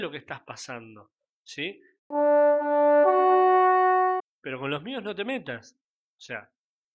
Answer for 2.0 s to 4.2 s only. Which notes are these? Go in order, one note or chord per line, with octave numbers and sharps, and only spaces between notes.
D4
D4
F#4